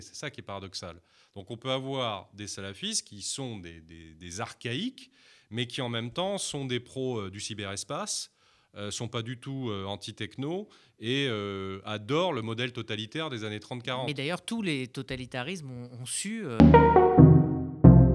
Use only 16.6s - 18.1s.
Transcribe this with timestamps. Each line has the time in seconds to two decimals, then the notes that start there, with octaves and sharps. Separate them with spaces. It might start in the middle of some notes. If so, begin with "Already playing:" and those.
Already playing: D#2 D#3 F#3 A#3 C#4
16.74 A#4
16.96 F#4
17.18 F2 C3 D#3
17.84 C2 C3 F3